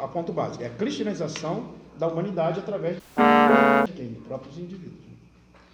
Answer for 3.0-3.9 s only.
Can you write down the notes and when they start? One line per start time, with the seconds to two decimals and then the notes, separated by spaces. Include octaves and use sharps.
3.18 D3 G#3 A#3
3.48 C#3 A3 B3